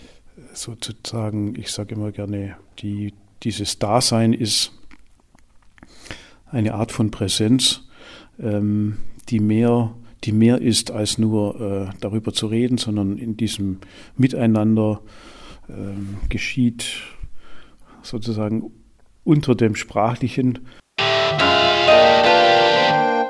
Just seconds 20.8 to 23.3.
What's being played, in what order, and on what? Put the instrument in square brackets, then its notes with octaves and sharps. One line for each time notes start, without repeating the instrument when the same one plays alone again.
[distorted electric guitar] A2 D3 [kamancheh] G4 [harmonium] E5
[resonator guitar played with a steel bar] F#2 [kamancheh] G#3 F4 [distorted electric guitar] G4 F5
[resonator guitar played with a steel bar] A3 D#5 [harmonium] A#3 D4 G5
[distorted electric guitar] E2 G4 [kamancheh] F4 [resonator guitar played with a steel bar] B4 A5
[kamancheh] C5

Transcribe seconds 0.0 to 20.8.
sozusagen, ich sage immer gerne, die, dieses Dasein ist eine Art von Präsenz, ähm, die mehr die mehr ist als nur äh, darüber zu reden, sondern in diesem Miteinander äh, geschieht sozusagen unter dem Sprachlichen